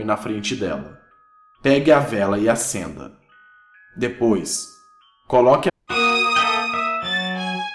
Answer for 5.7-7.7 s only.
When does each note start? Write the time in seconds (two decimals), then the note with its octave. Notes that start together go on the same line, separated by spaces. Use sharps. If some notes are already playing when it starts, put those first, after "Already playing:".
5.90 A#3 F#4 D#6
6.36 A4 E5 G5
6.74 E5
7.03 F#3 A6
7.36 G#5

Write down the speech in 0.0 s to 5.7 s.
na frente dela. Pegue a vela e acenda. Depois, coloque